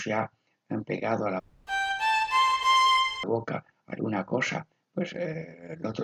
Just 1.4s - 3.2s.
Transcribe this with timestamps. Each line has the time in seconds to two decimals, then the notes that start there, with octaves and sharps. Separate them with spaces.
1.68 G5
2.00 A5
2.32 C6
2.63 C6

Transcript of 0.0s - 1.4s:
se ha pegado a la